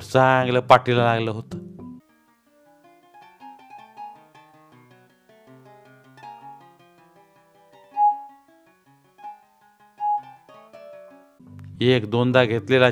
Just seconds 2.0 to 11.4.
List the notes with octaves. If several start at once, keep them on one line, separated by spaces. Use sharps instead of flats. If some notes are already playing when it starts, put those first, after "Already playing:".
Already playing: D#4
A#3
A#3
D4
E3
F4
F4
G#5
F#3 G5 A5
C4 G#5 A#5
C4 G5 A5
G#5
A3 G5 A5
B3 G#5 A#5
D#3
D#3 G5 A5
D#3
B2
F#3
F#3
A3
C3
G#3
C3
C3
A5
A#3 G#5 A#5
C#3
F3
F3
E3
G3
E3
G3
G3 A#5
A5
C#4 G#5 A#5
C#4
C#4
E4
F#3
C#3
F#3
G#5
G#3 G5 A5
G#3
G#3
G#3
E3 G#5 A#5
C3
G5 A5
E3
C#5 D#5
A3
F#3 D5 E5
F#3
C#4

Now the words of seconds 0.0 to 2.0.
चांगलं पाठीला लागलं होतं.